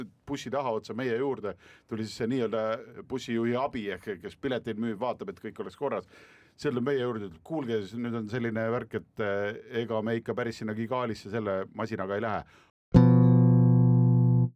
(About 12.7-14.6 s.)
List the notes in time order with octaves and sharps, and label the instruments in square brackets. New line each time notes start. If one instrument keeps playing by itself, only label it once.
[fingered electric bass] B2 F3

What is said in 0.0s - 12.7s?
bussi tahaotsa meie juurde tuli siis see nii-öelda bussijuhi abi ehk kes pileteid müüb, vaatab, et kõik oleks korras. see tuleb meie juurde, ütleb kuulge, nüüd on selline värk, et äh, ega me ikka päris sinna Kigalisse selle masinaga ei lähe